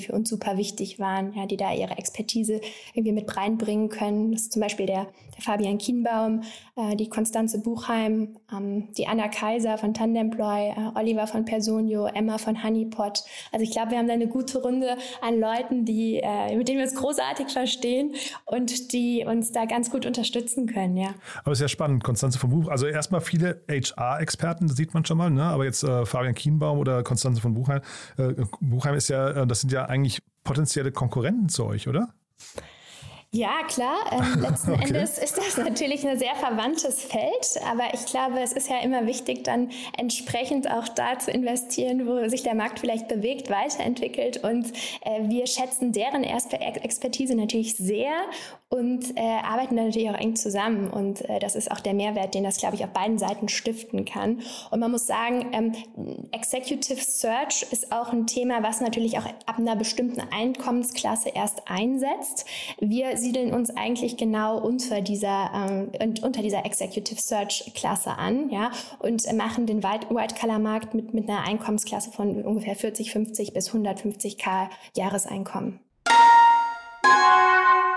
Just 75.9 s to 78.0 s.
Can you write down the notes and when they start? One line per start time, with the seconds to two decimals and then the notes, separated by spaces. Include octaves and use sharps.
76.06 F5 A#5
77.04 F#4 G#5 C6